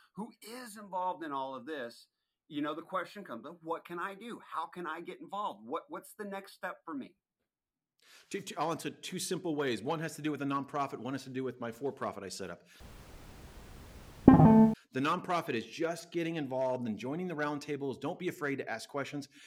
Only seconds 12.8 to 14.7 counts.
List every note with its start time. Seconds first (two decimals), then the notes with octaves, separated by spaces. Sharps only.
14.28 C4
14.33 E3
14.39 D#3
14.45 A3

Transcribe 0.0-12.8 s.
who is involved in all of this, you know, the question comes up, what can I do? How can I get involved? What what's the next step for me? I'll answer two simple ways. One has to do with a nonprofit. One has to do with my for-profit I set up.